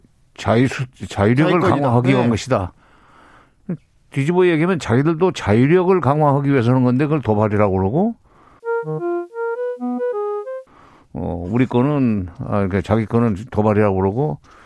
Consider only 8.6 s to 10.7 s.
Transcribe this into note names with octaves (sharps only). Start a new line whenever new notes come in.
A#4
D#3
F4
A#4
B4
B3
B4
G#4
C5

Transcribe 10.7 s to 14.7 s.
어 우리 거는 아 그러니까 자기 거는 도발이라고 그러고